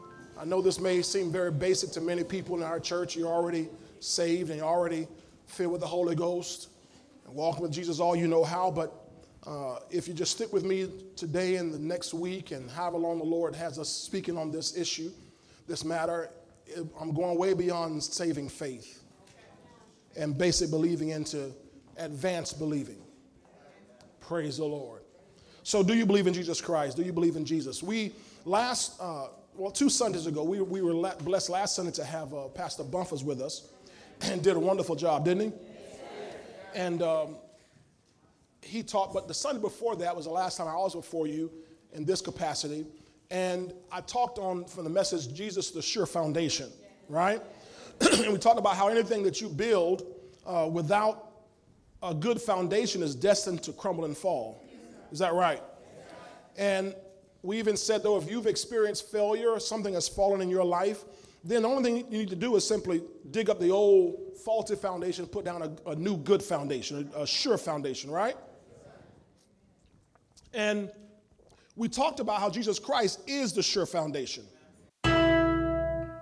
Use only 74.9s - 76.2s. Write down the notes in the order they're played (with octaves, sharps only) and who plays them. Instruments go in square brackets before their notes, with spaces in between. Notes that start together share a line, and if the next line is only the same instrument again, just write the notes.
[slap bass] B1 D3 [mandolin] E4